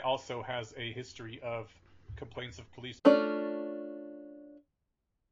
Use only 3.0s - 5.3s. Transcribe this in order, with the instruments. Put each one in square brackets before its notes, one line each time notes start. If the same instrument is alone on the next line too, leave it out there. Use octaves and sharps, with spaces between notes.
[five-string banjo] A3 C#4 D4 F4 D5